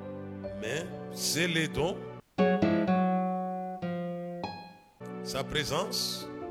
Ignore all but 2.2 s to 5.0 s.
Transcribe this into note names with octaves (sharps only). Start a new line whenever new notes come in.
F#3 G#4 C#5
F3 G#3 D4 E4
F#3
F3
G#5